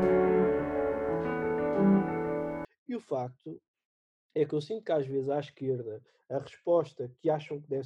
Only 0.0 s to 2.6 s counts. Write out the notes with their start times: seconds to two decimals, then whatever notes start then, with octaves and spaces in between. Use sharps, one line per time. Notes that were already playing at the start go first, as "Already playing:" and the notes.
Already playing: D2 D3 F#3
0.08 C#4
0.25 A3
0.42 D2
0.58 D3
0.75 C#4
0.92 A3
1.08 E3
1.25 B3
1.42 A4
1.58 D4
1.74 E3 G3
1.92 B3
2.08 A4
2.25 D4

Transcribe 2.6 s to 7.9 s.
E o facto é que eu sinto que às vezes à esquerda a resposta que acham que deve